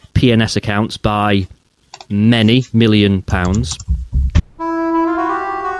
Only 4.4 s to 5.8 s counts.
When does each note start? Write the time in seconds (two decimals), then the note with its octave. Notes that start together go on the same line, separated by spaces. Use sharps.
4.59 E4
4.94 E4
5.06 F4
5.17 F#4
5.28 G4
5.64 F#4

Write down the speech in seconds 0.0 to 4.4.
P&S accounts by many million pounds.